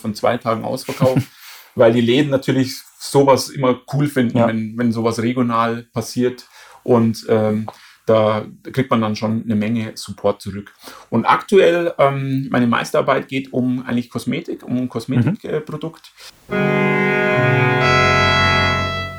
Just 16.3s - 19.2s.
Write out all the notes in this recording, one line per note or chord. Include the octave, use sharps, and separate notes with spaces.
B2 D3 G3 G#3
A#2 C#3
F#1 E5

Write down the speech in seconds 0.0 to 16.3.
von zwei Tagen ausverkauft, weil die Läden natürlich sowas immer cool finden, ja. wenn, wenn sowas regional passiert. Und ähm, da kriegt man dann schon eine Menge Support zurück. Und aktuell, ähm, meine Meisterarbeit geht um eigentlich Kosmetik, um ein Kosmetikprodukt.